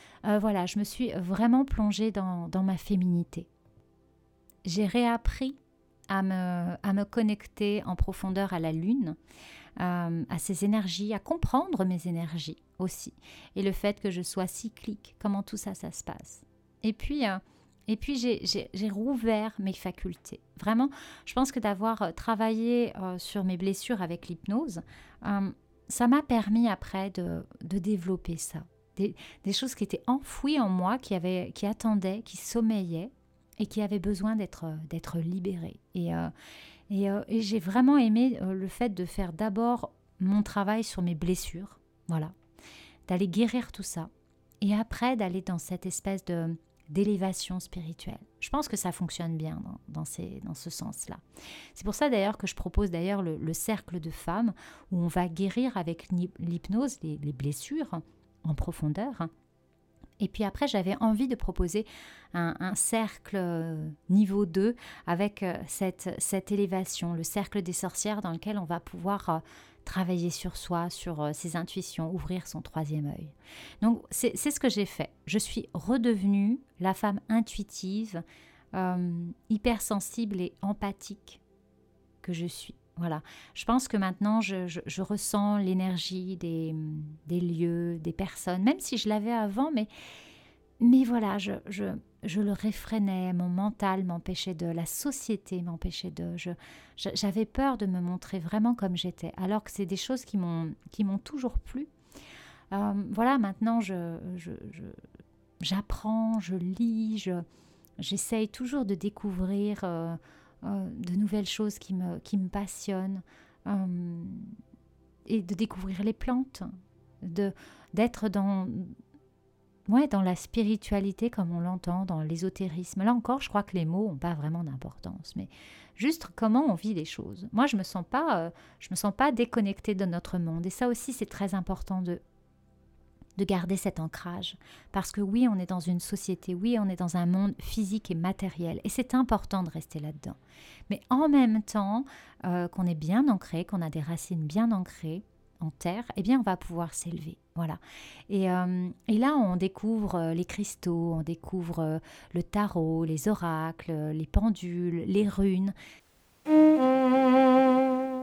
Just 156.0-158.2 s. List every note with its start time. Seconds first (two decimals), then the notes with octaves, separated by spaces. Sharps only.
156.47 D#4
156.79 C4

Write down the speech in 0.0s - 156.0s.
euh, voilà, je me suis vraiment plongée dans, ma féminité. J'ai réappris à me, connecter en profondeur à la lune, euh, à ses énergies, à comprendre mes énergies aussi, et le fait que je sois cyclique, comment tout ça, ça se passe. Et puis, et puis j'ai rouvert mes facultés. Vraiment, je pense que d'avoir travaillé sur mes blessures avec l'hypnose, ça m'a permis après de, développer ça. Des, choses qui étaient enfouies en moi, qui, avaient, qui attendaient, qui sommeillaient et qui avaient besoin d'être, d'être libérées. Et, euh, euh, et, j'ai vraiment aimé euh, le fait de faire d'abord mon travail sur mes blessures, voilà, d'aller guérir tout ça, et après d'aller dans cette espèce de, d'élévation spirituelle. Je pense que ça fonctionne bien dans, ces, dans ce sens-là. C'est pour ça d'ailleurs que je propose d'ailleurs le, cercle de femmes où on va guérir avec l'hypnose les, blessures en profondeur Et puis après, j'avais envie de proposer un, cercle euh, niveau 2 avec euh, cette, élévation, le cercle des sorcières dans lequel on va pouvoir euh, travailler sur soi, sur ses intuitions, ouvrir son troisième œil. Donc c'est ce que j'ai fait. Je suis redevenue la femme intuitive, hypersensible et empathique que je suis. Voilà. Je pense que maintenant, je, ressens l'énergie des, lieux, des personnes, même si je l'avais avant, mais, mais voilà, je, je, le réfrénais, mon mental m'empêchait de, la société m'empêchait de. J'avais peur de me montrer vraiment comme j'étais, alors que c'est des choses qui m'ont toujours plu. Euh, voilà, maintenant, j'apprends, je, lis, j'essaye toujours de découvrir. Euh, euh, de nouvelles choses qui me, qui me passionnent, euh, et de découvrir les plantes, de d'être dans ouais, dans la spiritualité comme on l'entend, dans l'ésotérisme. Là encore, je crois que les mots n'ont pas vraiment d'importance, mais juste comment on vit les choses. Moi, je me sens pas, euh, je me sens pas déconnectée de notre monde, et ça aussi, c'est très important de de garder cet ancrage. Parce que oui, on est dans une société, oui, on est dans un monde physique et matériel, et c'est important de rester là-dedans. Mais en même temps, euh, qu'on est bien ancré, qu'on a des racines bien ancrées en terre, eh bien, on va pouvoir s'élever. Voilà. Et, euh, et, là, on découvre euh, les cristaux, on découvre le tarot, les oracles, les pendules, les runes